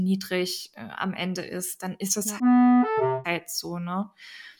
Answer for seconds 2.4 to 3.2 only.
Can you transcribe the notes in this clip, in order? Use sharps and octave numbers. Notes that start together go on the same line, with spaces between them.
B3
A4
C3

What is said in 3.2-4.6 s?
halt so, ne?